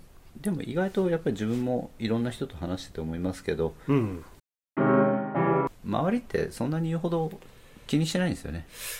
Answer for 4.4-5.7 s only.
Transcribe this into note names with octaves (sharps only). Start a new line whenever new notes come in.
C3 D#3 G#3 C#4
C#3 E3 G3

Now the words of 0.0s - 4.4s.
でも意外とやっぱり自分もいろんな人と話してて思いますけどうん。